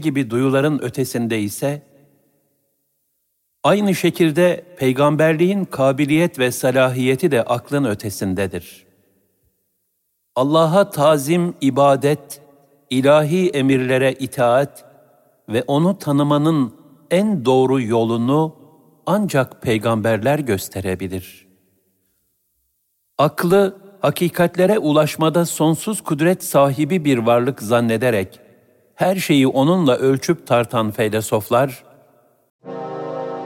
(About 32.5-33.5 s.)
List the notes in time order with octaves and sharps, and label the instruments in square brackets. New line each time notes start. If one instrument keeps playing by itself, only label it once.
[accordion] C3 D#3 F#3 C4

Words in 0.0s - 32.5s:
gibi duyuların ötesinde ise, aynı şekilde peygamberliğin kabiliyet ve salahiyeti de aklın ötesindedir. Allah'a tazim, ibadet, ilahi emirlere itaat ve onu tanımanın en doğru yolunu ancak peygamberler gösterebilir. Aklı hakikatlere ulaşmada sonsuz kudret sahibi bir varlık zannederek her şeyi onunla ölçüp tartan filozoflar